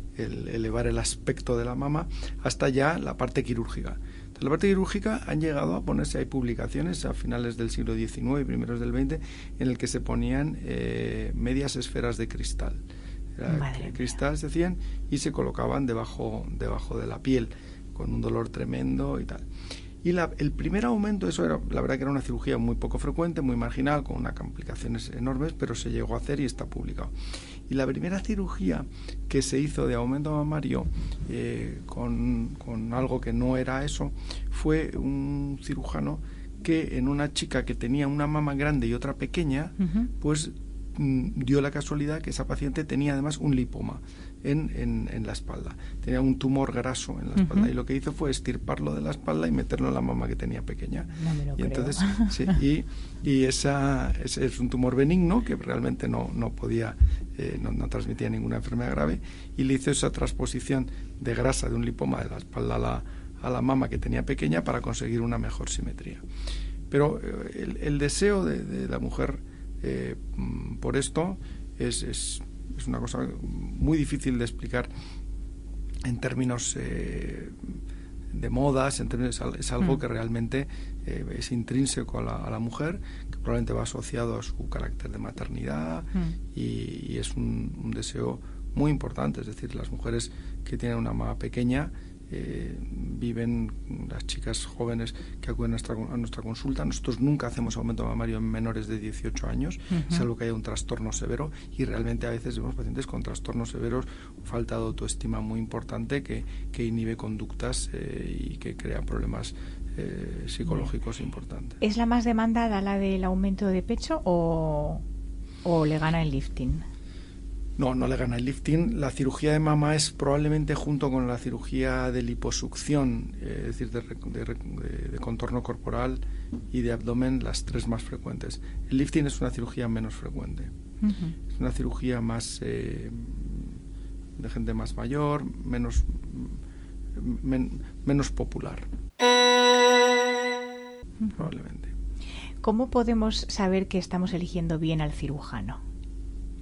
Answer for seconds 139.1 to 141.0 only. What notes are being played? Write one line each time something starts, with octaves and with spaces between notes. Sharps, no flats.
B3 B6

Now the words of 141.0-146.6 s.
probablemente. ¿Cómo podemos saber que estamos eligiendo bien al cirujano?